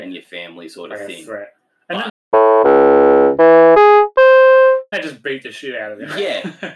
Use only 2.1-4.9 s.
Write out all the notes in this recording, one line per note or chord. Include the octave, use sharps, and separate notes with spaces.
A2
C#2
E3
G#4
C5